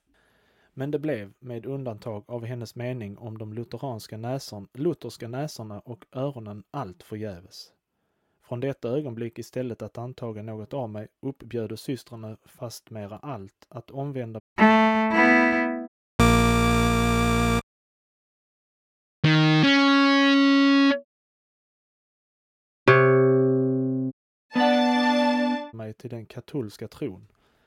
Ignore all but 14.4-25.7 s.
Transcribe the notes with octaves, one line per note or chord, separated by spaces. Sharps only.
A3
B3 E4
A#1 A#3 D6
D#3
C#4
C3 C#5
B3 D4 F#5 A5